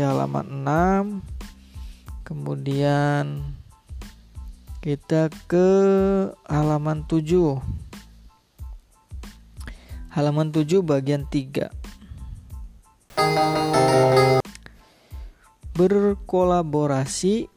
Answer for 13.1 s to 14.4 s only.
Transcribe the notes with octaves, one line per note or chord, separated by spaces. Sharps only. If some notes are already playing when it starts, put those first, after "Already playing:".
D#3 G#4
D#3
D#3
C3 A4
C3 A#4
C3 G#4